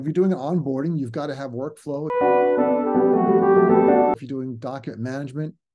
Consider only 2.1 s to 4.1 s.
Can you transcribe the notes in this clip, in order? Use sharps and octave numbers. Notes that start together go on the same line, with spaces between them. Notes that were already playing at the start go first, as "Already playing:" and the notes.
Already playing: B4
D4 F#4
B3 D4 A4
G4
G3 B3
F#3 A3 F#4
G3
G3 G4
F#3 A3
G3 B3 A4
D4 F#4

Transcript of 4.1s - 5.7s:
If you're doing document management,